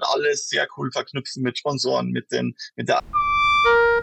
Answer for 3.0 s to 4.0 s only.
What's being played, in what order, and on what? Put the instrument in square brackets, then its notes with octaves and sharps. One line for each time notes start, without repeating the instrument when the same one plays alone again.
[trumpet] D6
[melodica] A#4